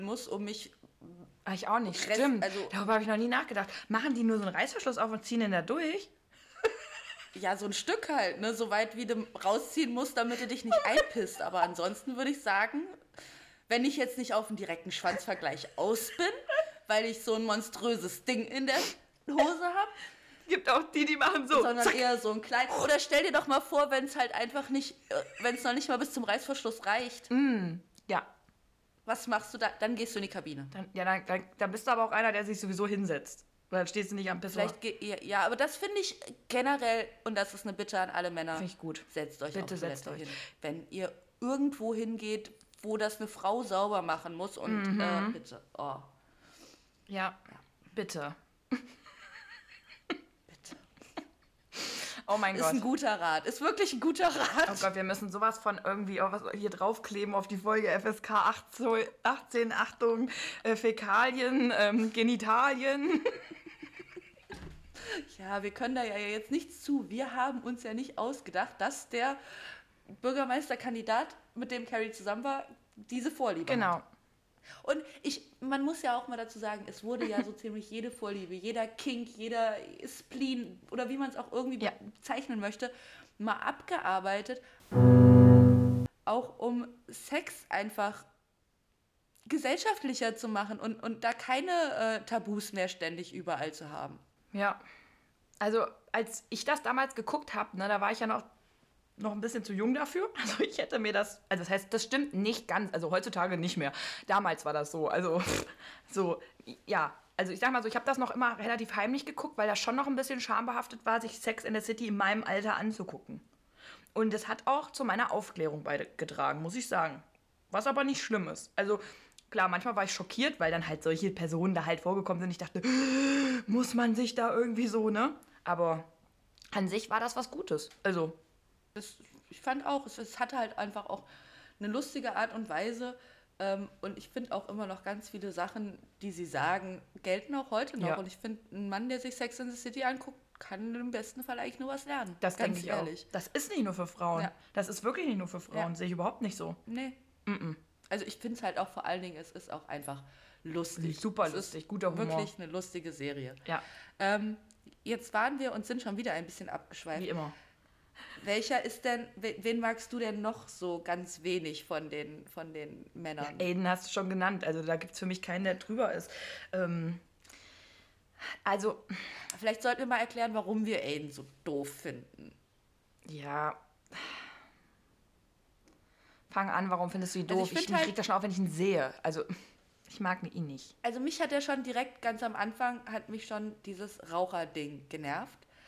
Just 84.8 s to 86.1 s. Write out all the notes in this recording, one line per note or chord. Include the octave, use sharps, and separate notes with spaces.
G2 B2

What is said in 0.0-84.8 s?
muss, um mich. Ah, Ich auch nicht. Rest- Stimmt. also- Darüber habe ich noch nie nachgedacht. Machen die nur so einen Reißverschluss auf und ziehen den da durch? Ja, so ein Stück halt, ne? So weit, wie du rausziehen musst, damit du dich nicht einpisst. Aber ansonsten würde ich sagen, wenn ich jetzt nicht auf einen direkten Schwanzvergleich aus bin, weil ich so ein monströses Ding in der Hose habe, Gibt auch die, die machen so. sondern eher so ein klein. Oder stell dir doch mal vor, wenn es halt einfach nicht, äh, wenn es noch nicht mal bis zum Reißverschluss reicht. Ja. Was machst du da? Dann gehst du in die Kabine. Dann, ja, dann, dann, dann bist du aber auch einer, der sich sowieso hinsetzt. Weil dann stehst du nicht am Pissoir. Vielleicht ja, ja, aber das finde ich generell, und das ist eine Bitte an alle Männer. Finde ich gut. Setzt euch Bitte auf setzt euch. hin. Wenn ihr irgendwo hingeht, wo das eine Frau sauber machen muss und Mhm. äh, bitte, oh, Ja, bitte. bitte. Oh mein Ist Gott. ein guter Rat. Ist wirklich ein guter Rat. Oh Gott, wir müssen sowas von irgendwie hier draufkleben auf die Folge FSK 18, 18 Achtung, äh, Fäkalien, ähm, Genitalien. Ja, wir können da ja jetzt nichts zu. Wir haben uns ja nicht ausgedacht, dass der Bürgermeisterkandidat, mit dem Carrie zusammen war, diese Vorliebe hat. Genau. Und ich, man muss ja auch mal dazu sagen, es wurde ja so ziemlich jede Vorliebe, jeder Kink, jeder Spleen oder wie man es auch irgendwie Ja. bezeichnen möchte, mal abgearbeitet,